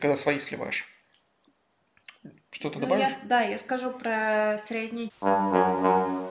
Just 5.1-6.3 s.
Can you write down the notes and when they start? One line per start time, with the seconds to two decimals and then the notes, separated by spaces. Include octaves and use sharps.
5.23 G2
5.52 F#2
5.82 F#2